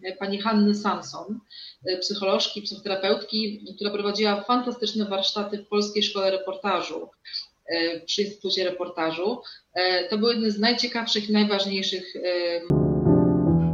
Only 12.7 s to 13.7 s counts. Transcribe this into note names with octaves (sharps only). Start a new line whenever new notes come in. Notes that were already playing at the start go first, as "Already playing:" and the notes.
Already playing: D2 C3 F3 G#3 D4
C3 F3 G#3 D4
E2